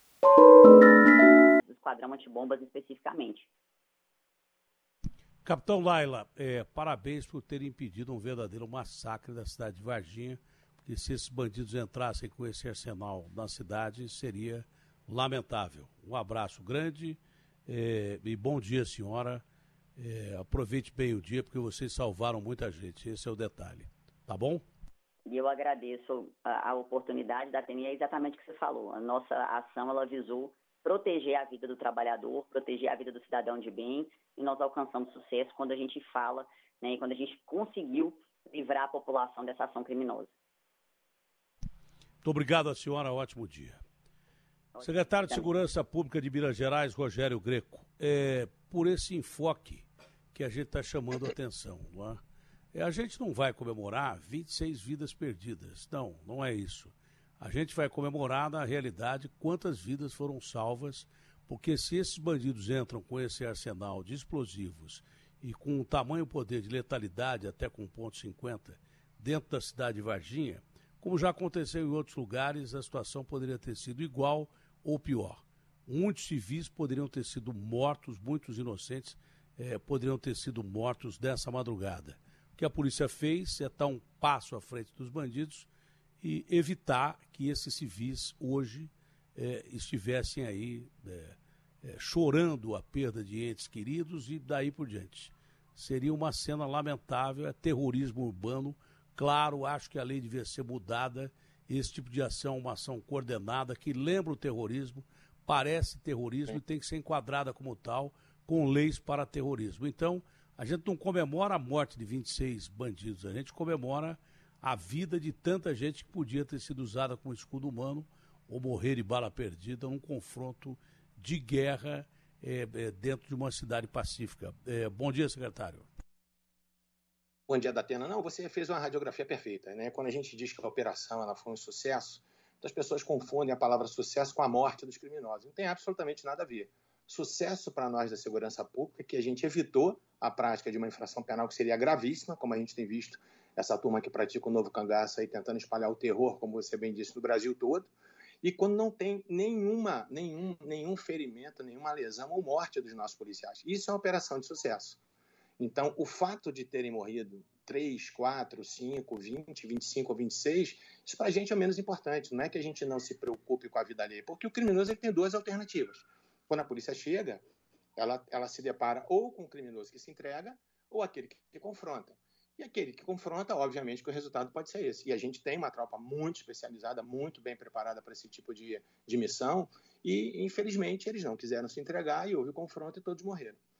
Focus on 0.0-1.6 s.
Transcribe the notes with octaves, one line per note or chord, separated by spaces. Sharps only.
C#5 A5 C6
D#4 A#4 B4 B5
A3 C4 D4 G#4 D5 E6
B5 E6 F6 A6 A#6
A#3 D4 F6 B6
F#4 E5